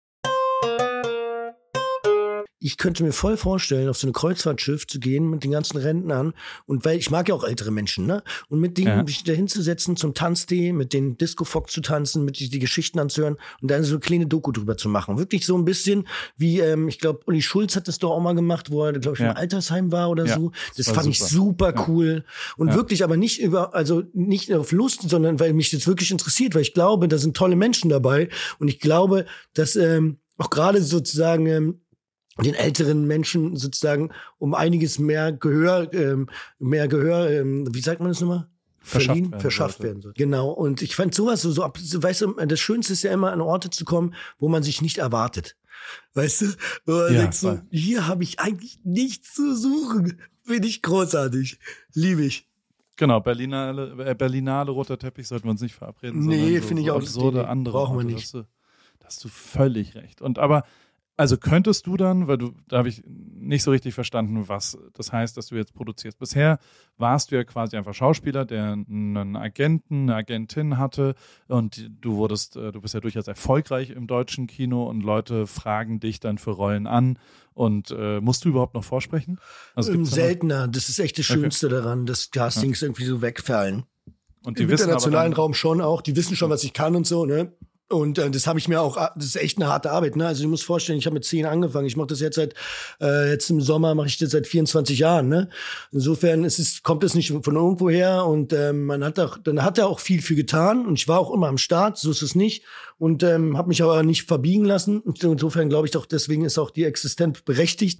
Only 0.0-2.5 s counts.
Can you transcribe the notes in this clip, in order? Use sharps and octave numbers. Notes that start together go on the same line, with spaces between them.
C5
A#3
B3
A#3
C5
G#3